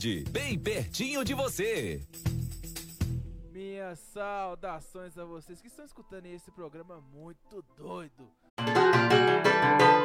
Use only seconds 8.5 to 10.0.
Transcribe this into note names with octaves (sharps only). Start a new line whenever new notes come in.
A#2
A4
F3 F#4 G#4
A#2 F4 G4
G3 F#4 G#4
E3
G3 A4 B4
D3
F3 A4 B4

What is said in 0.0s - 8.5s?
Bem pertinho de você. Minhas saudações a vocês que estão escutando esse programa muito doido,